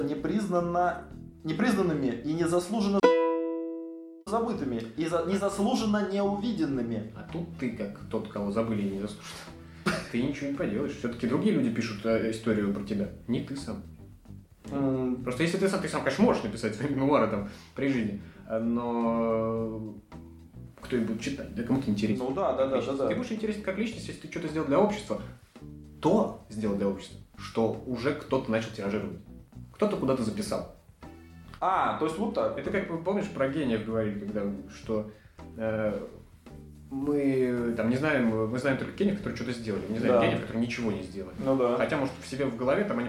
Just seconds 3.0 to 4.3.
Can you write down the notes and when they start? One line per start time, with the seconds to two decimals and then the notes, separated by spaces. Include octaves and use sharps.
3.03 E4 B4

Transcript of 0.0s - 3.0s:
непризнанно непризнанными и незаслуженно